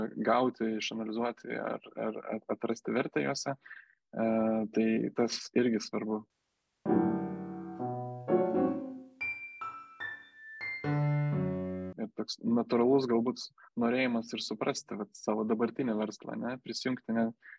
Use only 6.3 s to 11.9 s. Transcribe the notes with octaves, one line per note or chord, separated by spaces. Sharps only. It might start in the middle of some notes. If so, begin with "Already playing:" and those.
F#2 A2 D3 E3 G3
B2
F3 F#3 A3 C#5 D5
G#2 F3 F#3 C4 C#4
C4
D7
E6
A6
C7
D3
F#2